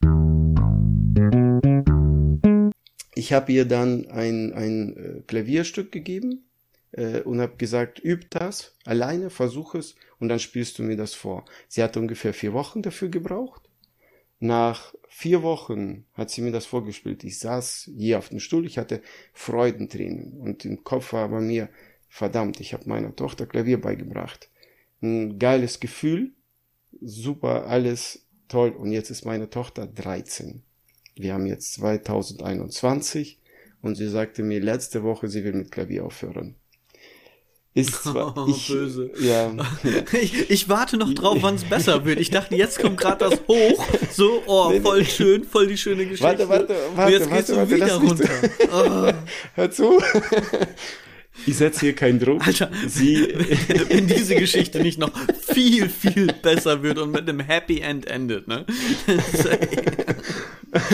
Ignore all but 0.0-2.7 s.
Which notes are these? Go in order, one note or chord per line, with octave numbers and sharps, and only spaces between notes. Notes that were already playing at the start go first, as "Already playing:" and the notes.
D#2
G#1
G#2
B2
C#3
D2
G#3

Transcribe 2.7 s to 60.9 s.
ich habe ihr dann ein, ein äh, Klavierstück gegeben, äh, und habe gesagt, üb das alleine, versuch es und dann spielst du mir das vor. Sie hat ungefähr vier Wochen dafür gebraucht. Nach vier Wochen hat sie mir das vorgespielt. Ich saß hier auf dem Stuhl, ich hatte Freudentränen und im Kopf war bei mir, verdammt, ich habe meiner Tochter Klavier beigebracht. Ein geiles Gefühl, super, alles toll und jetzt ist meine Tochter 13. Wir haben jetzt 2021 und sie sagte mir letzte Woche, sie will mit Klavier aufhören. Ist zwar, oh, ich, böse. Ja. Ich, ich warte noch drauf, wann es besser wird. Ich dachte, jetzt kommt gerade das hoch. So, oh, voll schön, voll die schöne Geschichte. Warte, warte, warte. Und jetzt warte, geht's warte, wieder runter. Oh. Hör zu. Ich setze hier keinen Druck. Alter, Sie wenn diese Geschichte nicht noch viel, viel besser wird und mit einem Happy End endet, ne?